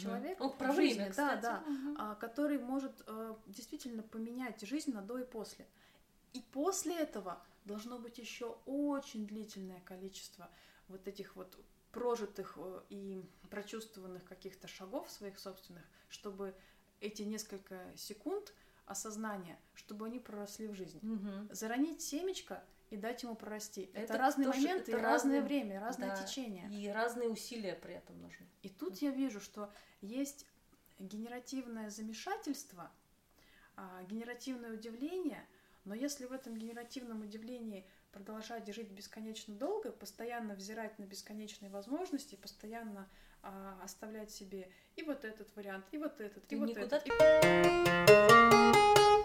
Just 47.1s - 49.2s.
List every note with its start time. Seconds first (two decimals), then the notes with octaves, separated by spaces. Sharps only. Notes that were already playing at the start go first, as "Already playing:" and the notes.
Already playing: A#4
47.20 D#4
47.42 F3
47.64 F4
47.86 F3
48.07 G#3
48.29 A#3
48.51 G#4
48.73 G#4
48.96 G#4